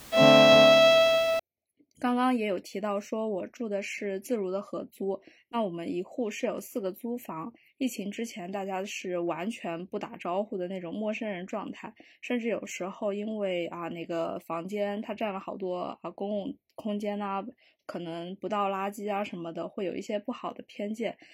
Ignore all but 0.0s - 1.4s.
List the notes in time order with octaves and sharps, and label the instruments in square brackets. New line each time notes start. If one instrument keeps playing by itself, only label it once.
[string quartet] D3 A3 C4 E5